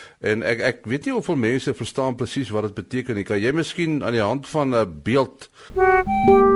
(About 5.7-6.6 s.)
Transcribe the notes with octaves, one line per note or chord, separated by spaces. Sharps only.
F#4 G4
G#3 G5
A#3 G4